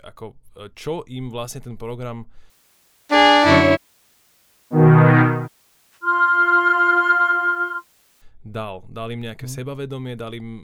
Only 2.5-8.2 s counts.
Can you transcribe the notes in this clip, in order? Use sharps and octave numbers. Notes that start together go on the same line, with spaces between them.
D4 G#4
F#2 D3 E4 C#5
B2 D#3
F4 C6 F6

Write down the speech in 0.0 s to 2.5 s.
Ako, uh, čo im vlastne ten program